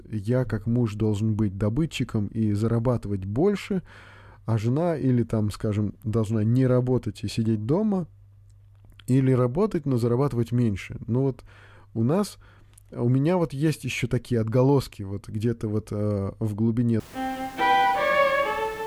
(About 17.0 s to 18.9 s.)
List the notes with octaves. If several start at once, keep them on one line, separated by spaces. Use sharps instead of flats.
C4
B4 G5
C#5 D5
A4